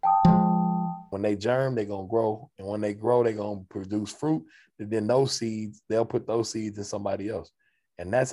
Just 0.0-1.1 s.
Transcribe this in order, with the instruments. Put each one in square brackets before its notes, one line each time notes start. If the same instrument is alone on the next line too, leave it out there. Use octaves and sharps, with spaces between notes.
[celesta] G5 A5 D#6
[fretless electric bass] F3 G#3